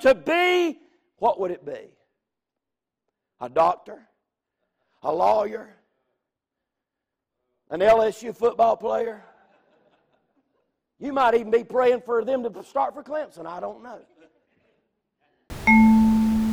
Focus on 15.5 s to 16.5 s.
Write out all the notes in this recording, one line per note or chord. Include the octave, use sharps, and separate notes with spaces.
A3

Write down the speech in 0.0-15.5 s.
to be, what would it be? A doctor? A lawyer? An LSU football player? You might even be praying for them to start for Clemson. I don't know.